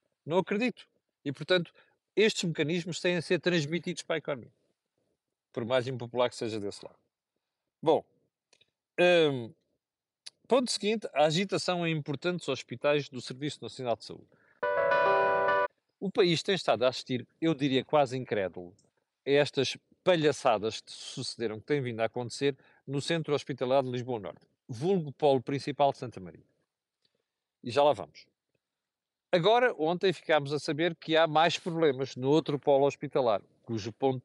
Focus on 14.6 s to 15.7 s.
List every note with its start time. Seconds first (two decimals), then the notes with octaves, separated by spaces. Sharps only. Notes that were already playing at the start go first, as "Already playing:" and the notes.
14.63 B4 D5
14.77 C#5 E5
14.91 B4 D5
15.05 G4 B4
15.48 B4 D5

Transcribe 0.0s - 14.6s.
Não acredito. E, portanto, estes mecanismos têm a ser transmitidos para a economia. Por mais impopular que seja desse lado. Bom, hum, ponto seguinte, a agitação em importantes hospitais do Serviço Nacional de Saúde.